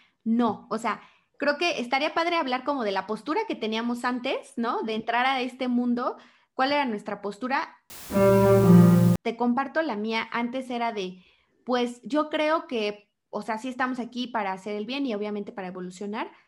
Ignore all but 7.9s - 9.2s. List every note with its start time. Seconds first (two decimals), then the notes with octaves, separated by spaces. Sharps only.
8.13 A#2 G3
8.60 F3